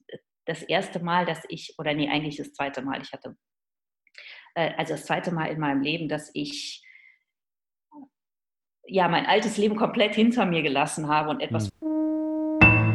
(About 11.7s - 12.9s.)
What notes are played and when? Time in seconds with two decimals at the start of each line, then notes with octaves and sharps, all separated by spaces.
11.83 D#4
12.62 A2 E3 E7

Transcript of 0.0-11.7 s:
das erste Mal, dass ich, oder nee, eigentlich das zweite Mal, ich hatte, äh, also das zweite Mal in meinem Leben, dass ich ja, mein altes Leben komplett hinter mir gelassen habe und etwas mhm.